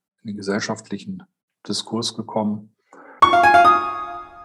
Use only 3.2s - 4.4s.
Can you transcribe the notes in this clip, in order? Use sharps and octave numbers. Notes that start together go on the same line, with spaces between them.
C#6
F5
G#5
F5
D#6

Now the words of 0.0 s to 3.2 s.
in den gesellschaftlichen Diskurs gekommen.